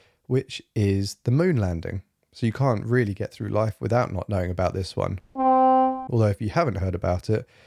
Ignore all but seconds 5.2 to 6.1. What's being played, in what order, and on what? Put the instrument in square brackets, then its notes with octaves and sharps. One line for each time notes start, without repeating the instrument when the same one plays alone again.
[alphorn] C4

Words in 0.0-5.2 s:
which is the moon landing. So, you can't really get through life without not knowing about this one.